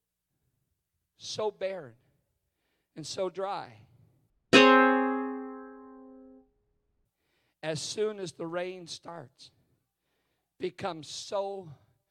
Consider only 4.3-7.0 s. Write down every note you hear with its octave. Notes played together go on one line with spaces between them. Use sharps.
C4 G#4 C5 C#5